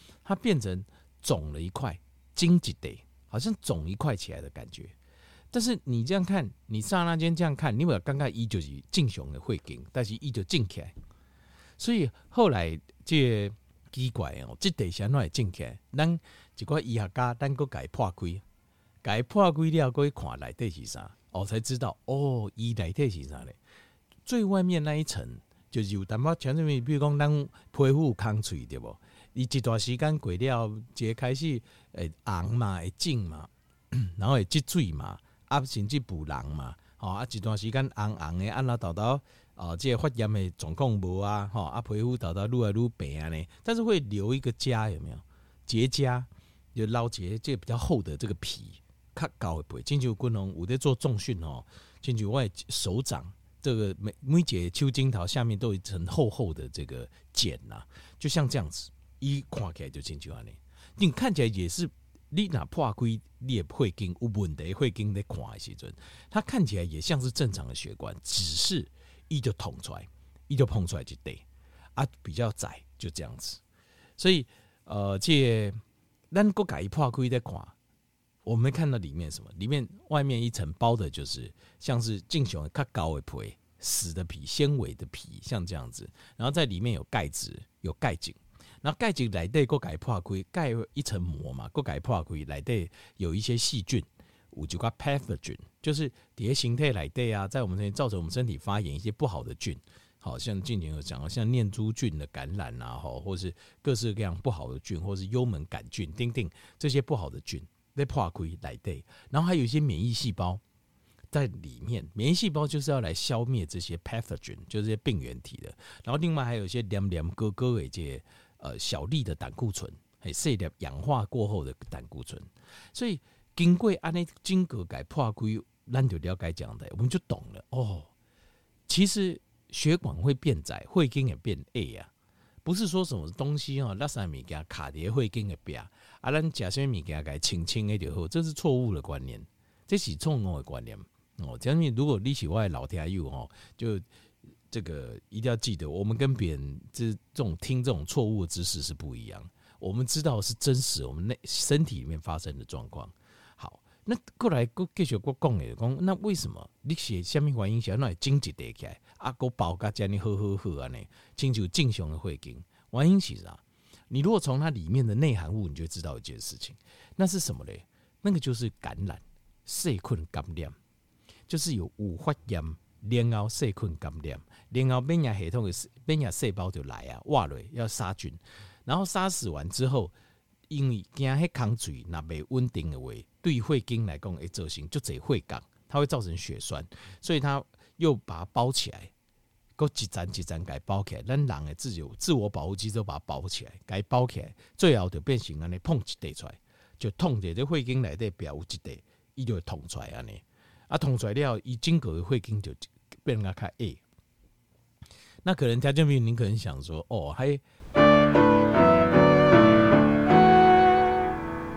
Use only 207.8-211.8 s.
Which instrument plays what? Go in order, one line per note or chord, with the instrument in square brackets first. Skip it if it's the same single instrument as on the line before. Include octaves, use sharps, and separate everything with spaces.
[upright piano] D2 D3 A3 [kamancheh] D5
[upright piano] A2 A3 D4 [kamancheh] B4
[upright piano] F#2 E3 B3 [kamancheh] E5
[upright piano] D2 D3 F#3 B3 [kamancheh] D5
[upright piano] B1 A2 A3 E4
D2 D3 A3 D4
[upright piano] E2 E3 A3 [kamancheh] F#4